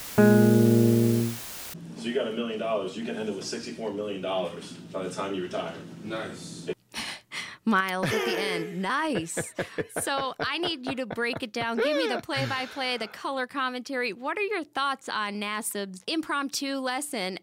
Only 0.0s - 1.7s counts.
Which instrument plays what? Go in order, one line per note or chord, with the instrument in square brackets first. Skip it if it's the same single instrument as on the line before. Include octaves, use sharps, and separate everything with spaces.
[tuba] A#2 [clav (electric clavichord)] G#3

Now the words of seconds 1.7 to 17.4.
So you got a million dollars. You can end up with sixty-four million dollars by the time you retire. Nice. Miles at the end. Nice. So I need you to break it down. Give me the play by play, the color commentary. What are your thoughts on Nassib's impromptu lesson?